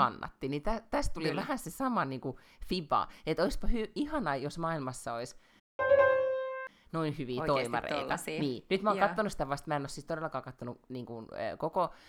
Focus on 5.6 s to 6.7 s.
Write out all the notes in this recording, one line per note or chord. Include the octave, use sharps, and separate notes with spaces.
C5
C#5
C5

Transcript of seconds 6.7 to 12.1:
noin hyviä Oikeasti toimareita. Niin. Nyt mä oon katsonut sitä vasta, mä en ole siis todellakaan katsonut niin kuin, koko